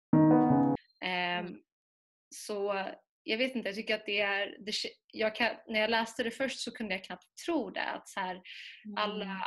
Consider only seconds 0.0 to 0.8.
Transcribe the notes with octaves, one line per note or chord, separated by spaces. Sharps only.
D#3
B3
C#3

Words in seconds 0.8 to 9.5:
Mm. Um, så jag vet inte, jag tycker att det är... Det, jag kan, när jag läste det först så kunde jag knappt tro det. Att så här, mm. Alla